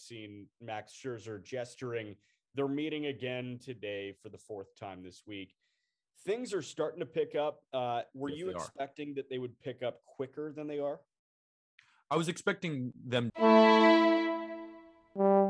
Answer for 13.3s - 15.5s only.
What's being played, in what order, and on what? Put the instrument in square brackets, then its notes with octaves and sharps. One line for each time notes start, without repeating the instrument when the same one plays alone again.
[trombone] A3 [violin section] E4
[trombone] G3